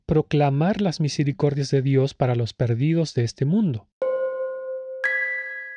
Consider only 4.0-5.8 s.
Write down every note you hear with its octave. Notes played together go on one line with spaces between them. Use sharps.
C5
G#6 B6